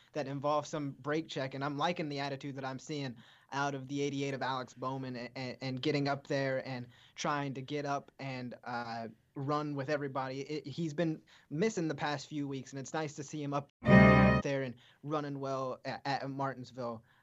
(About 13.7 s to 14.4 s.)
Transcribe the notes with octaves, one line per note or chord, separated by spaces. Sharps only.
D2 C3 G3 D#5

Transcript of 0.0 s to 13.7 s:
that involved some brake check. And I'm liking the attitude that I'm seeing out of the 88 of Alex Bowman and, and getting up there and trying to get up and uh, run with everybody. It, he's been missing the past few weeks, and it's nice to see him up